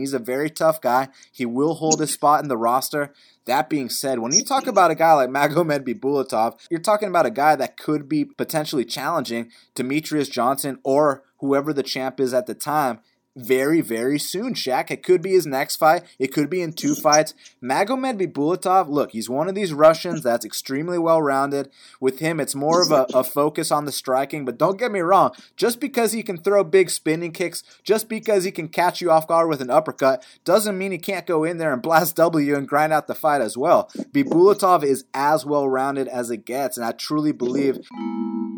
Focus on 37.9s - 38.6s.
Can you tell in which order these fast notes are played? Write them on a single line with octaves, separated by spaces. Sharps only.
B3 G#3 E4 A#3